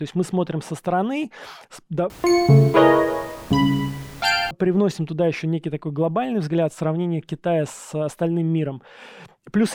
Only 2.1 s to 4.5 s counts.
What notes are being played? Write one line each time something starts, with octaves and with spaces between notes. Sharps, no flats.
F4 C#7
C#3 A3
E4 G#4 A#4 B4 C#5 D#5
C2 C#3 B5
F5 G5 A5 F6 G6 D7